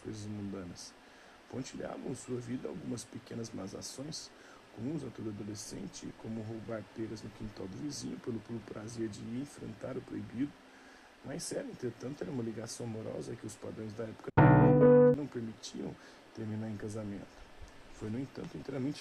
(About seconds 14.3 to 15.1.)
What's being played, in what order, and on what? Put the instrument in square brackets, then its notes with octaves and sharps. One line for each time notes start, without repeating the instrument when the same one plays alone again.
[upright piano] B1 [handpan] D3
[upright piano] B3
B3